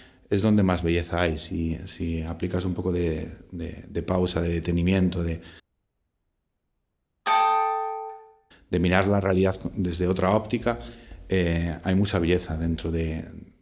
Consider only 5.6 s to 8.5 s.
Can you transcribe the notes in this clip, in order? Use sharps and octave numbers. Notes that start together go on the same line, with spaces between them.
A4 G5 D#6